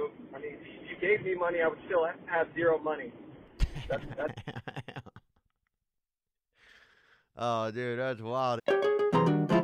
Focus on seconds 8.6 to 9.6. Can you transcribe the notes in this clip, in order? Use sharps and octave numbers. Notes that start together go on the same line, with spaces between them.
G4 C#5
G#4 C#5
G#4
F#2 C3 E3 G#4 A#5 C6
D#3 G3 D4 F#4
D2 F3 G#3 E4 F4